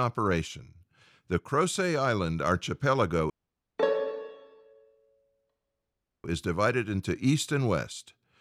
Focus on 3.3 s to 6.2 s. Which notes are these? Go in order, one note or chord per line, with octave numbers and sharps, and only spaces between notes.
A4 C#5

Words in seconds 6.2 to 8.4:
is divided into east and west.